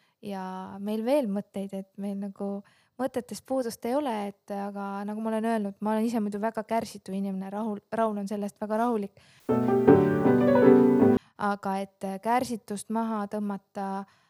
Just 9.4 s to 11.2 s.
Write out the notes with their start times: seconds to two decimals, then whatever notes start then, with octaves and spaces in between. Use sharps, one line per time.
9.49 B2 A4
9.52 A3
9.68 G4
9.87 D3 F#3 A3 G4
10.24 B2 G3 B3
10.40 D5
10.47 C#5
10.55 B4
10.62 C#3 G3 B3 A4
11.00 A2 G3 B3